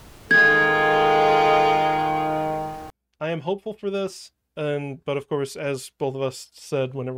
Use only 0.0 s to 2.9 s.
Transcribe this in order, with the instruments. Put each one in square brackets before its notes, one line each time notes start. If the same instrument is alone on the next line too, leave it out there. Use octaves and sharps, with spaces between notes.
[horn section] D#3 [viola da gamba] G#3 F4 [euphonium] A4 [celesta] G#6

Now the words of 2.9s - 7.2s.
i am hopeful for this and but of course as both of us said whenever